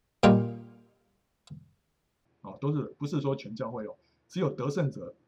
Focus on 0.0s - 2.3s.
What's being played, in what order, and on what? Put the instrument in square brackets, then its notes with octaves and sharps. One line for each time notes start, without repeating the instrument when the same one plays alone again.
[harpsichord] A#2 G3 D#4 F4 G4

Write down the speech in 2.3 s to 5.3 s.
啊，都是不是说全教会有，只有得胜者